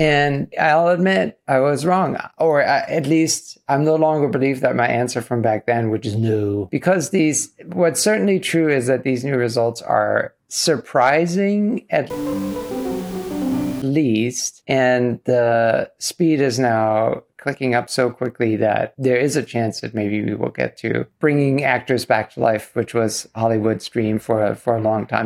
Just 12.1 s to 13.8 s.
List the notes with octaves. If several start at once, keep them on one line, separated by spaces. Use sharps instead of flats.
D3 B4
C5
G2
A3 B4
C4 G4
F#4
F#3
F#4 G4
F#3 D4
C4
C3 D4